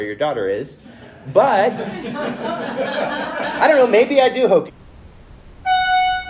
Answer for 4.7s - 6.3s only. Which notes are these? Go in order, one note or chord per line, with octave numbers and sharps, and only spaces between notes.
F#5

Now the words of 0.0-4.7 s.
your daughter is. But I don't know, maybe I do hope